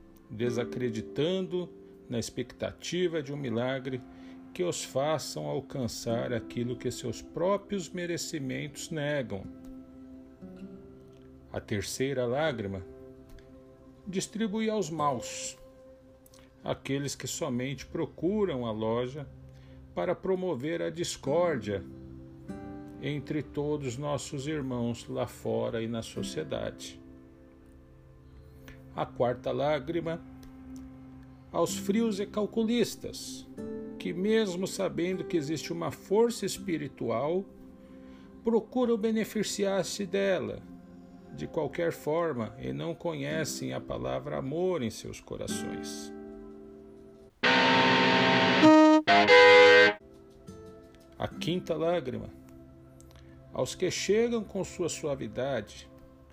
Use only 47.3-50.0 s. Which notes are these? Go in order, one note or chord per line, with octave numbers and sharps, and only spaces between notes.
B1 C3
D#4
G#2 F5
D#4 G#4 B4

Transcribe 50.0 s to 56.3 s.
A quinta lágrima. Aos que chegam com sua suavidade,